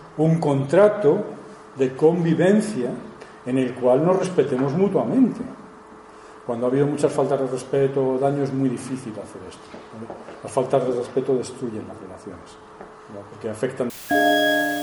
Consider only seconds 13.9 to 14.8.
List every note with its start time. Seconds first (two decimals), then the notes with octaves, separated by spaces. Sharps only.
14.11 D4 G#4 D#5 F5 G#6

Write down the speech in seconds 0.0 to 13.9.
un contrato de convivencia en el cual nos respetemos mutuamente. Cuando ha habido muchas faltas de respeto o daño es muy difícil hacer esto. Las faltas de respeto destruyen las relaciones, porque afectan